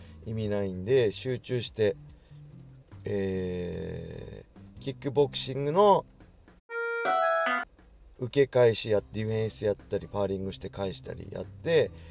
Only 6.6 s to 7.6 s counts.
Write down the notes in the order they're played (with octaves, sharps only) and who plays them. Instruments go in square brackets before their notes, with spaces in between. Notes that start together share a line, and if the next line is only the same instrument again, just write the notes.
[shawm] A#4
[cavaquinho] E5 [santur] F#5
[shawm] G#5
[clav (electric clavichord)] B3 [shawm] F5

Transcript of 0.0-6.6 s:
意味ないんで集中してえー、キックボクシングの